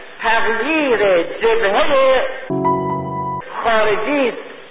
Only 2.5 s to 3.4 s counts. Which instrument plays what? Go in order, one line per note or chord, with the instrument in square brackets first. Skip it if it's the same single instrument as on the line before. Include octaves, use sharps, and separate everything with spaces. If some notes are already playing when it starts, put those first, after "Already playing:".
Already playing: [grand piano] C#3 F#3 E4
B5
B5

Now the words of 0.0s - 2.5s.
تغییر جبهه